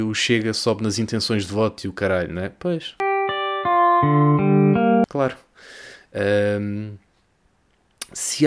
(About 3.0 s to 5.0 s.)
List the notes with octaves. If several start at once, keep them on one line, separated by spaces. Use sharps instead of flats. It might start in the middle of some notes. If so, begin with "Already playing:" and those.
Already playing: G4
D5
F4
D3
G3
A#3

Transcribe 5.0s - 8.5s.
claro. Um, se